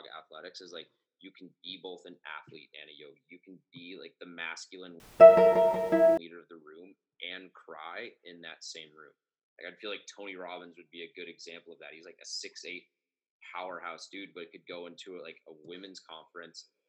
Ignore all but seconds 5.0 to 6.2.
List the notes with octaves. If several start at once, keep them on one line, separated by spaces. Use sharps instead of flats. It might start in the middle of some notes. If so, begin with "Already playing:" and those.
A#4 E5
A#4
A#4
A#4
E4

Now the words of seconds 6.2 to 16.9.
leader of the room and cry in that same room. Like I feel like Tony Robbins would be a good example of that. He's like a six eight powerhouse dude, but could go into a, like a women's conference